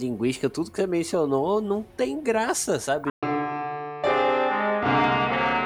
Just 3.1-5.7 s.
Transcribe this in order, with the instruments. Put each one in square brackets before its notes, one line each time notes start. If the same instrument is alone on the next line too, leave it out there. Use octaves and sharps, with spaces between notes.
[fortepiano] D3
[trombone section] C4 D4 [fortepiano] G4 G#4 D5
[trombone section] G#3
[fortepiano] C2 D3 [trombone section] G#3 A#3
[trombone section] C3 F#3 A#3